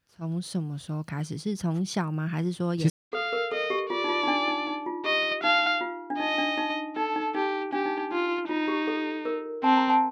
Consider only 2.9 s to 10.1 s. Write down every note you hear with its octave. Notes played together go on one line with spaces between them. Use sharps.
A4 F5
A#4
A4 D#5
G4
F4 D5
D#4
F4
D#4
D4
D#4
D#4
F4
G4 D#5
D#4 F5
F4
D4
D#4 D#5
D4
D#4
D#4 A4
D#4
D#4 G4
D4 G4
D#4
D#4
D#4 F4
D#4 F4
G4
A4
A#4
C4 A5
A#5
A5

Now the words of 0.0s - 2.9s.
从什么时候开始？是从小吗？还是说也是？